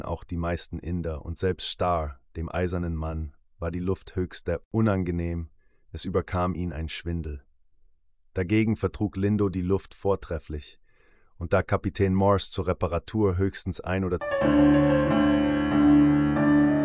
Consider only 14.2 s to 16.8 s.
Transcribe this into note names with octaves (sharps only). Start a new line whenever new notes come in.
D5
C#5
D2 D3 C5
C5
C#5
C5
D2 D3
D2 D3
D2 D3 D5
D#5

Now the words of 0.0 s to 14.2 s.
auch die meisten Inder, und selbst Star, dem eisernen Mann, war die Luft höchst unangenehm, es überkam ihn ein Schwindel. Dagegen vertrug Lindo die Luft vortrefflich, und da Kapitän Morse zur Reparatur höchstens ein oder